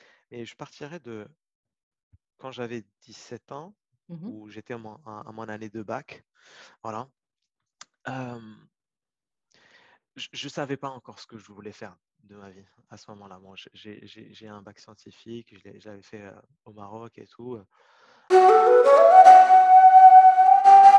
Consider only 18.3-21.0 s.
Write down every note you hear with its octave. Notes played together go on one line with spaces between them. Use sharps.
F#4
A4
B4
C#5
E5
F#5
F#5
G5
G5
G5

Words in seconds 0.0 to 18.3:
et je partirais de quand j'avais 17 ans, mmh où j'étais à, mon année de bac. Voilà. je ne savais pas encore ce que je voulais faire de ma vie à ce moment-là. Bon, j'ai un bac scientifique, je l'avais fait euh, au Maroc et tout